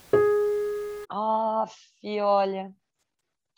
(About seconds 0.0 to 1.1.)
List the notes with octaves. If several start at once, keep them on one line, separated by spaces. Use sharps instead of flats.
G#4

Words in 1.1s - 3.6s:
Ah, olha.